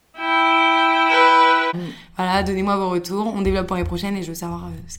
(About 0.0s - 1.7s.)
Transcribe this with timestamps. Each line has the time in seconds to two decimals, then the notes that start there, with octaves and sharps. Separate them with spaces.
0.19 E4 G5
1.10 B4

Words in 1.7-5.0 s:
Mm. Voilà, donnez-moi vos retours, on développe pour les prochaines et je veux savoir euh, ce